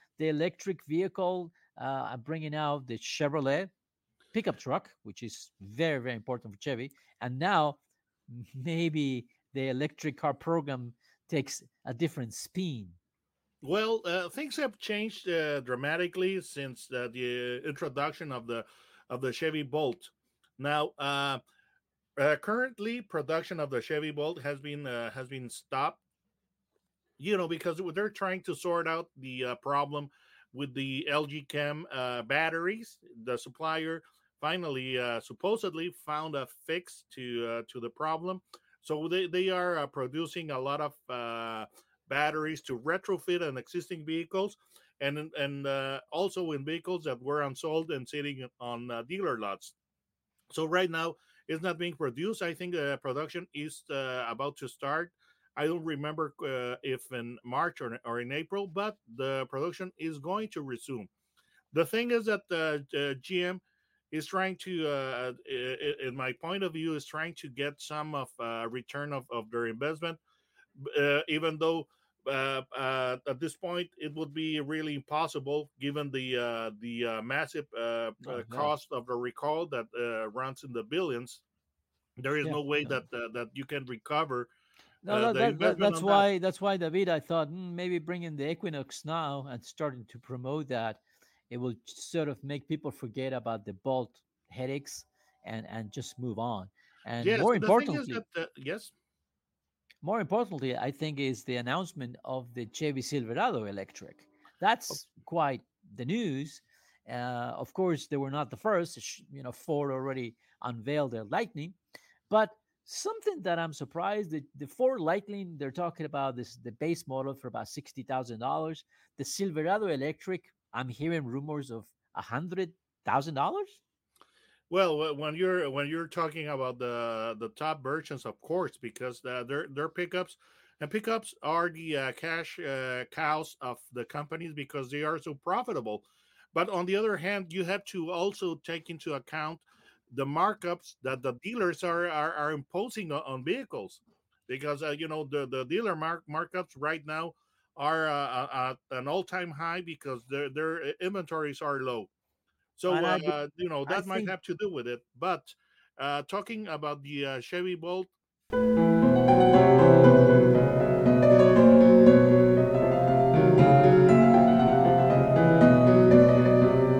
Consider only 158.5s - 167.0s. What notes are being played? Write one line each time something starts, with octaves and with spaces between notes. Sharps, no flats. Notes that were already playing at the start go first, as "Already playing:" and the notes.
A2 B4
E3
B2 C5
F#5
F#3 G5
F#5
C3 C#5
E3 C5
B2 B4
F#3 B4
C#3 D#5
F#3 E5
B2 D#5
D5
F#3
C#5
A#2 C5
F#3
B2 C#5
F#3
C3 D#5
E5
F3
F5
C3 F5
D#3 F#3
C#3 F5
F#3
A#2 E5
F5
F3 G5
F#5
C3 F#5
F5
F#5
F3 F5
E5
C#3 D#5
E3
B2 D#5
F#3
B2 D5
D#5
F#3
D5
C3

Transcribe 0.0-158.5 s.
the electric vehicle, uh, bringing out the Chevrolet pickup truck, which is very, very important for Chevy, and now maybe the electric car program takes a different spin well, uh, things have changed uh, dramatically since uh, the introduction of the of the Chevy Bolt. Now, uh, uh, currently, production of the Chevy Bolt has been uh, has been stopped. You know, because they're trying to sort out the problem with the LG Chem batteries. The supplier finally, supposedly, found a fix to to the problem. So they they are producing a lot of batteries to retrofit on existing vehicles and and uh, also in vehicles that were unsold and sitting on uh, dealer lots. So right now it's not being produced. I think uh, production is uh, about to start. I don't remember uh, if in March or, or in April, but the production is going to resume. The thing is that uh, GM is trying to, uh, in my point of view, is trying to get some of uh, return of, of their investment, even though uh, uh, at this point it would be really impossible given the uh, the uh, massive uh, Oh, yeah. cost of the recall that uh, runs in the billions. There is Yeah, no way that uh, that you can recover. No, uh, that, that, that, that's on that. why that's why David. I thought hmm, maybe bringing the Equinox now and starting to promote that, it will sort of make people forget about the bolt headaches and and just move on. And yes, more the thing is importantly, that uh, yes, more importantly, I think is the announcement of the Chevy Silverado electric. That's quite the news. Uh, of course, they were not the first. You know, Ford already unveiled their Lightning, but something that I'm surprised that the Ford Lightning they're talking about this the base model for about sixty thousand dollars. The Silverado electric, I'm hearing rumors of a hundred thousand dollars. Well, when you're when you're talking about the the top versions, of course, because uh, they're they're pickups, and pickups are the uh, cash uh, cows of the companies because they are so profitable. But on the other hand, you have to also take into account the markups that the dealers are are, are imposing on, vehicles, because uh, you know the the dealer mark markups right now are uh, at an all time high because their their inventories are low. So And uh, you know I that might think- have to do with it. But uh, talking about the uh, Chevy Bolt,